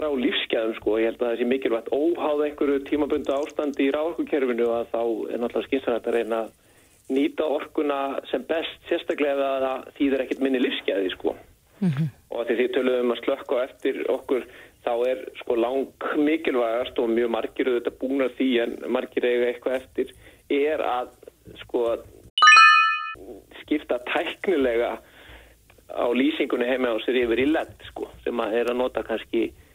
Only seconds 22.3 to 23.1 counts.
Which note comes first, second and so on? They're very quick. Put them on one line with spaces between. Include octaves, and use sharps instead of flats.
F#7 D#6 A6 D#7 E6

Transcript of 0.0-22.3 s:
draga úr lífsgæðum, sko. Ég held að það sé mikilvægt óháð einhverju tímabundu ástandi í ráorkukerfinu að þá er náttúrulega skynsanætt að reyna að nýta orkuna sem best, sérstaklega ef það þýðir ekkert minni lífsgæði, sko. Og því því töluðum að slökka eftir okkur, þá er sko lang mikilvægast og mjög margir auðvitað búin að því en margir eiga eitthvað eftir, er að sko